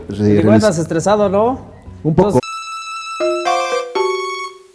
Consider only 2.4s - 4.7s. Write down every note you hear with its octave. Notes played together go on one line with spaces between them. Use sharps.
E6
F4 D#5
C5 F5 F#5 C#6 D6
B4
F#4 G4 A5 C#6